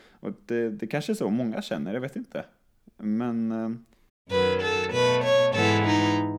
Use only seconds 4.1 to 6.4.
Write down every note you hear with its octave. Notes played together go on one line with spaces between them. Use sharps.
F#2 D#3 F#3 B4
A4
B2 A3 B4
C#5
G#2 E3 G#3 B3 A4
D#4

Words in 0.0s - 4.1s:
Och det, det kanske är så många känner, jag vet inte. Men eh,